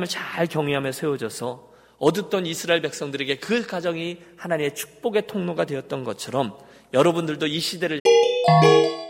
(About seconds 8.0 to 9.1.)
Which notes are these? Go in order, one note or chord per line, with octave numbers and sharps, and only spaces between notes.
G4 A#4 G#5
B4
D#3 E5 F5
E4 G#4 A#4 F#5 G#5 C#6
E5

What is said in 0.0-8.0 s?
잘 경외하며 세워져서 어둡던 이스라엘 백성들에게 그 가정이 하나님의 축복의 통로가 되었던 것처럼 여러분들도 이 시대를